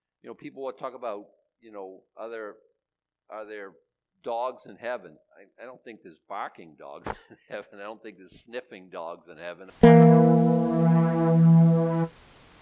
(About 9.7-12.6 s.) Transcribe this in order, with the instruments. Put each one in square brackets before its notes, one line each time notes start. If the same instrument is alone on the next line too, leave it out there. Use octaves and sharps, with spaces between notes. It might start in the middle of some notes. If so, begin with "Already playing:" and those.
[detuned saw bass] E3 [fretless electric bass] A#3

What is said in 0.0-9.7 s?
you know, people will talk about, you know, other are there dogs in heaven. I, I, don't think there's barking dogs in heaven. I don't think there's sniffing dogs in heaven.